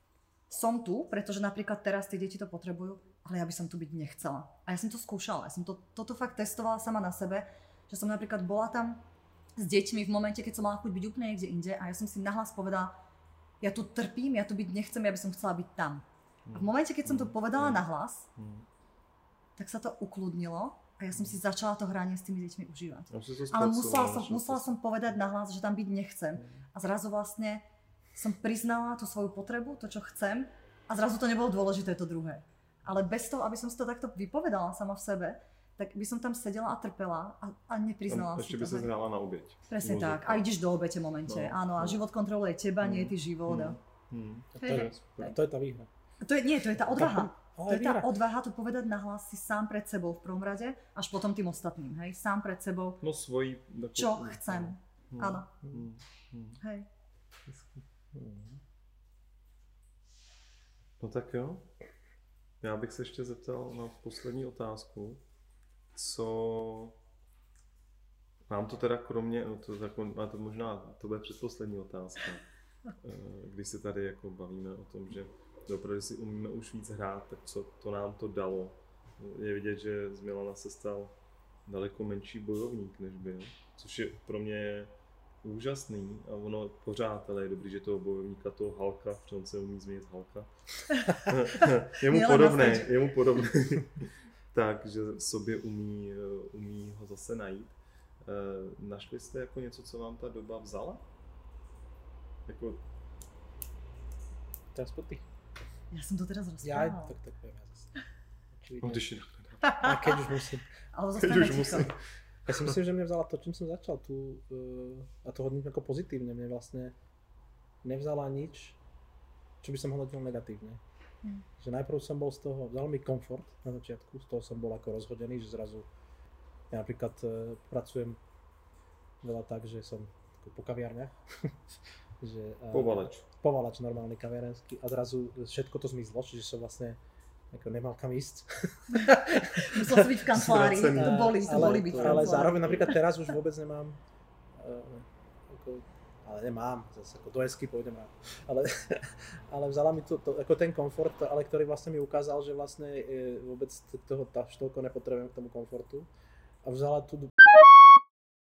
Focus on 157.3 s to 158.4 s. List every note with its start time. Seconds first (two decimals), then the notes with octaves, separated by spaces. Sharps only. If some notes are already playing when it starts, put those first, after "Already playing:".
157.39 G6
157.47 G#5
157.55 D#5
157.63 C#6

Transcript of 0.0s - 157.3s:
som tu, pretože napríklad teraz tie deti to potrebujú, ale ja by som tu byť nechcela. A ja som to skúšala, ja som to, toto fakt testovala sama na sebe, že som napríklad bola tam s deťmi v momente, keď som mala chuť byť úplne niekde inde a ja som si nahlas povedala, ja tu trpím, ja tu byť nechcem, ja by som chcela byť tam. A v momente, keď som to povedala nahlas, tak sa to ukludnilo a ja som si začala to hranie s tými deťmi užívať. Ale musela som, musela som povedať nahlas, že tam byť nechcem. A zrazu vlastne som priznala tú svoju potrebu, to, čo chcem a zrazu to nebolo dôležité, to druhé. Ale bez toho, aby som si to takto vypovedala sama v sebe, tak by som tam sedela a trpela a, a nepriznala si Ešte by sa zhrala na obeď. Presne tak. A ideš do obete momente. No, Áno, a no. život kontroluje teba, mm. nie ty život. Mm. Mm. To, je, to je tá výhra. To je, nie, to je tá odvaha. To je tá odvaha to povedať nahlas si sám pred sebou v prvom rade, až potom tým ostatným, hej? Sám pred sebou. No svoj... Čo chcem. Mm. Áno. Mm. Hej. No tak jo. Já bych se ještě zeptal na poslední otázku co Mám to teda kromě, no to, jako, má to možná, to bude předposlední otázka, eh, když se tady jako bavíme o tom, že opravdu si umíme už víc hrát, tak co to nám to dalo. Je vidět, že z Milana se stal daleko menší bojovník, než byl, což je pro mě úžasný a ono pořád, ale je dobrý, že toho bojovníka, toho Halka, v čem se umí změnit Halka, je mu podobný, je mu podobný tak, že sobě umí, eh, umí ho zase najít. Eh, našli jste jako něco, co vám ta doba vzala? Jako... Teraz po ty. Já jsem to teraz rozprávala. Já, tak, tak ja zase. No, když A keď už musím. Ale keď už musím. Ja si myslím, že mne vzala to, čím som začal tu, uh, a to hodnotím ako pozitívne, mne vlastne nevzala nič, čo by som hodnotil negatívne. Mm. Že najprv som bol z toho veľmi komfort na začiatku, z toho som bol ako rozhodený, že zrazu ja napríklad e, pracujem veľa tak, že som po kaviarniach. že, e, povalač. Povalač normálny kaviarenský a zrazu všetko to zmizlo, čiže som vlastne ako nemal kam ísť. Musel si byť v kancelárii, to boli, to boli byť Ale zároveň napríklad teraz už vôbec nemám uh, ako ale nemám, zase ako do esky pôjdem. Ale, ale vzala mi to, to, ako ten komfort, ale ktorý vlastne mi ukázal, že vlastne je, vôbec toho toľko nepotrebujem k tomu komfortu. A vzala tú,